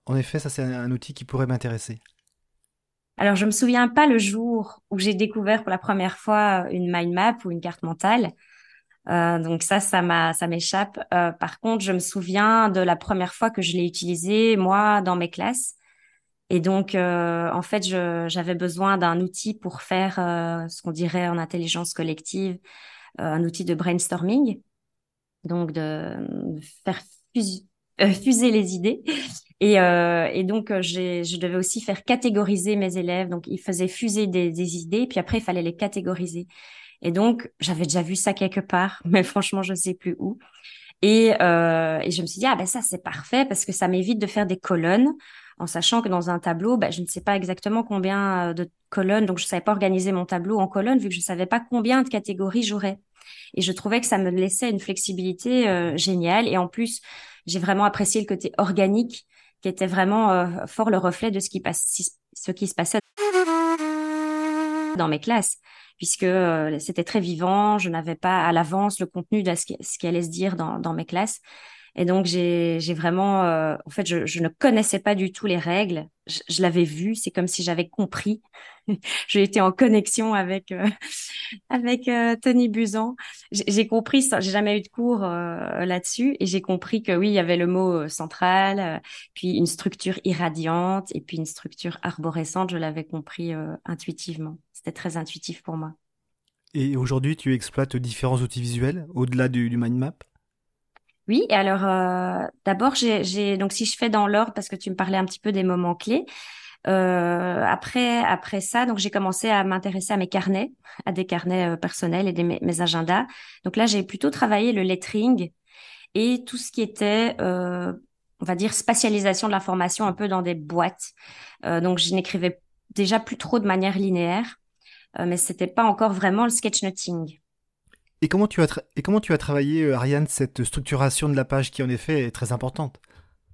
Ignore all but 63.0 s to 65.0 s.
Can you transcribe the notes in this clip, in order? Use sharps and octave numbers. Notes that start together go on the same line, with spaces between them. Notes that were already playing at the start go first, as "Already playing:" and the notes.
G#4
F#4
E4
D#4